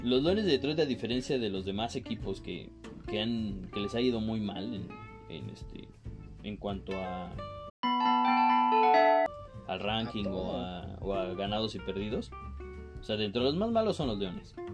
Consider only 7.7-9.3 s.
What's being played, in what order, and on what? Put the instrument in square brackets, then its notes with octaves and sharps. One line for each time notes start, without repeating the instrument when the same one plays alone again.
[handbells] B3 B5
A5
B3 B5
B3 G5
A5
B3 B5
A4 A5
F#5
D4 E5
E5